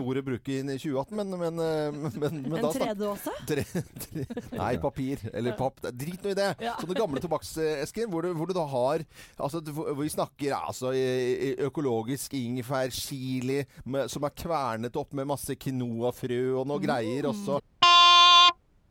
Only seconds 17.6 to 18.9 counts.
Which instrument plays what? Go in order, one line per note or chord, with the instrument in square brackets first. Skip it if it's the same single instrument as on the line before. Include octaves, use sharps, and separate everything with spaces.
[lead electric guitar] F4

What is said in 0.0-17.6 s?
ordet bruke i 2018, men, men, eh, men, men, men En da snak- tredåse? Tre, tre, nei, papir. Eller papp. Drit nå i det. Ja. Sånne gamle tobakksesker hvor, hvor du da har altså, hvor Vi snakker altså økologisk ingefær, chili, med, som er kvernet opp med masse quinoafrø og noe greier også.